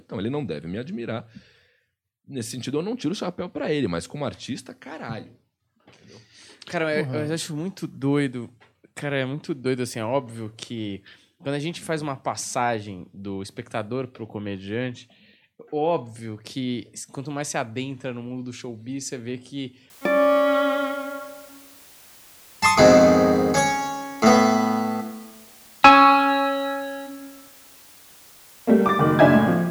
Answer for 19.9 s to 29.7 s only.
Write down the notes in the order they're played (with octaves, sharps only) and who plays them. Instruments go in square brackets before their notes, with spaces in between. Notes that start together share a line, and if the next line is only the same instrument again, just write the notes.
[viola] C#4 [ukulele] D5
[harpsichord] A5 C6 C#6 D#6
F2 G#2 B2 D#3
C#4 C#5
A2 B3
[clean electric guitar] C#4 [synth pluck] G#5 C#6 [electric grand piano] E6 D#7
[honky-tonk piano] G3 A3 A#3
D6 A6
F#1 D#3
F#1 D4 E5 G#5 G#6
A2
F3